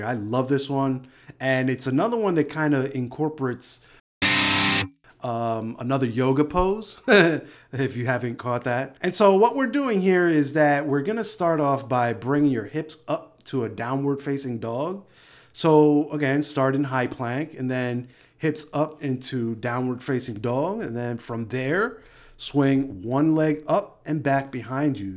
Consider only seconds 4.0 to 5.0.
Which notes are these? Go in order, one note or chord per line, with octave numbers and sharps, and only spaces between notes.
G2 C4